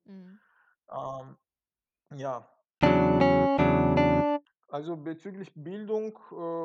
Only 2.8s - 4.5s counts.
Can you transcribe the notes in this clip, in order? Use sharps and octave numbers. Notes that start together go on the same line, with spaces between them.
E2 C#3 F#3 D4
C#4
E2 C#3 F#3 D4
D4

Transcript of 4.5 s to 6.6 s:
also bezüglich Bildung, äh,